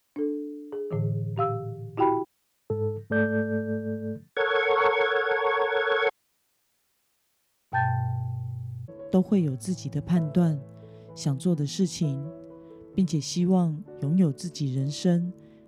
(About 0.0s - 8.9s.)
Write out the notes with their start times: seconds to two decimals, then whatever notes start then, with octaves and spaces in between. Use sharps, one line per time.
0.16 D4 A4
0.72 G#4
0.91 A2 D3 E3
1.36 A#2 G4 F5 E6
1.97 E4 F#4 G4 G5 B5
2.70 G#2 A4
3.10 G#2 A3 A4 D5 G6
4.37 A4 A#4 C#5 F#5 C#6 G#6
7.72 G2 B2 G5 A5 G6 A6